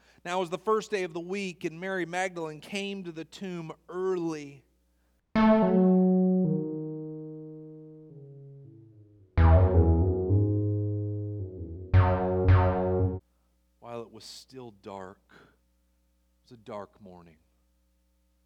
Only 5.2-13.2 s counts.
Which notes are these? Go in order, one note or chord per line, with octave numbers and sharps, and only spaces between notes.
A3
F#3
D#3
C#3
A2
G#2
F#2
E2
F#2
E2
F#2
G#2
F#2
E2
F#2
F#2
F#2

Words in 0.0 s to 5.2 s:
Now it was the first day of the week, and Mary Magdalene came to the tomb early